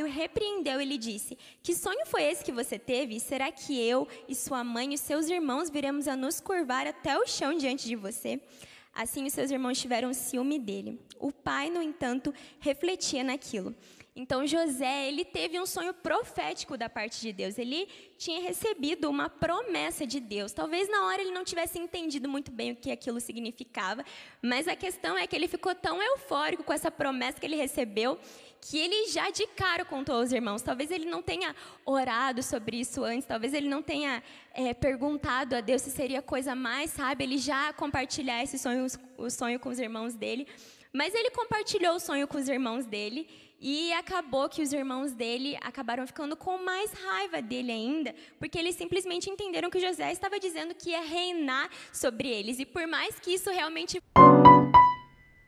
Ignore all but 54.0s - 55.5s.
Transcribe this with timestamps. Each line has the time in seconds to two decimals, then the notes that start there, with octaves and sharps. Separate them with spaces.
54.16 C#3 F#3 B3 D4 C6
54.45 B5
54.74 B5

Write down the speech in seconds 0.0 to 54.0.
o repreendeu e lhe disse: Que sonho foi esse que você teve? Será que eu e sua mãe e seus irmãos viremos a nos curvar até o chão diante de você? Assim os seus irmãos tiveram ciúme dele. O pai, no entanto, refletia naquilo. Então José, ele teve um sonho profético da parte de Deus. Ele tinha recebido uma promessa de Deus. Talvez na hora ele não tivesse entendido muito bem o que aquilo significava, mas a questão é que ele ficou tão eufórico com essa promessa que ele recebeu que ele já de cara contou aos irmãos. Talvez ele não tenha orado sobre isso antes, talvez ele não tenha é, perguntado a Deus se seria coisa mais, sabe? Ele já compartilhar esse sonho, o sonho com os irmãos dele. Mas ele compartilhou o sonho com os irmãos dele e acabou que os irmãos dele acabaram ficando com mais raiva dele ainda, porque eles simplesmente entenderam que José estava dizendo que ia reinar sobre eles. E por mais que isso realmente